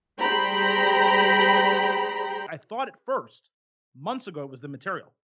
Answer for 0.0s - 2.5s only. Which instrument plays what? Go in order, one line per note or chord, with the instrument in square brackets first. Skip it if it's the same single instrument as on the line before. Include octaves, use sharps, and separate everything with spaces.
[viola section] G3 G#4 C5 G5 A#5 B5